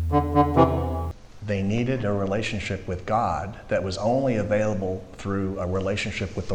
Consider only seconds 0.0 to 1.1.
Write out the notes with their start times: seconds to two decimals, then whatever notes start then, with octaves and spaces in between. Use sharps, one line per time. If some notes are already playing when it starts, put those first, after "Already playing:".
Already playing: E2
0.12 D3
0.34 D3
0.56 C3 E3